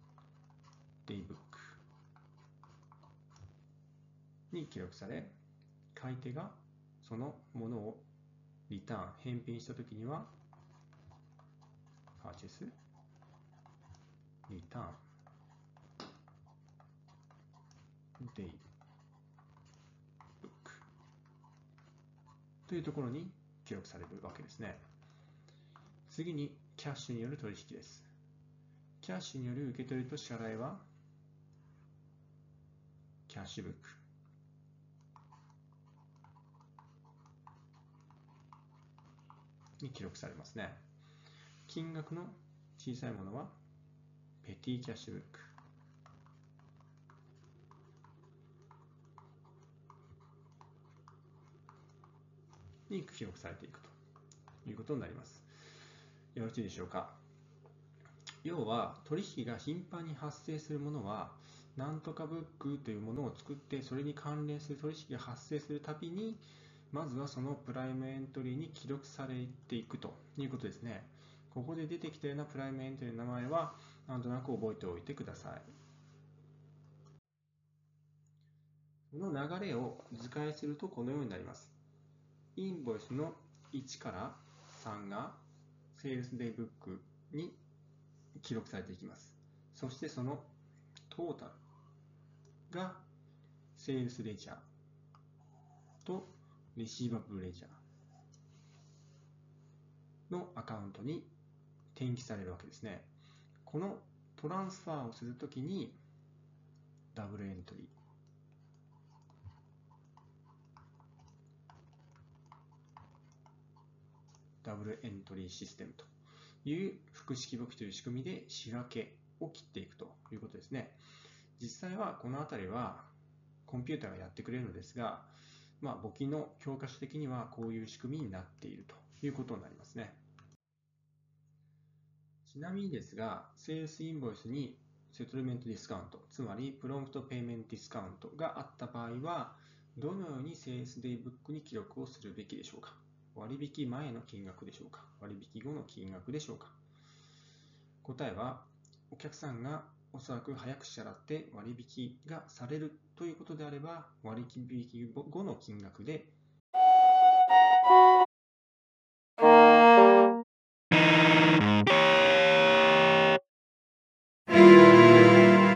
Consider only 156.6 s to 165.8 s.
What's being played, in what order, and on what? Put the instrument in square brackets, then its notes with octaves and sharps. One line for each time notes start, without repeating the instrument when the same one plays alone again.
[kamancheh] F#5
F#5 A#5
F#4 B5
[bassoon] D#3 [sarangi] A#3
[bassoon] G3
[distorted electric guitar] E3 D#4
G#2
G4 C#5
[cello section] A#2 D#3 G3 E4 F4 B4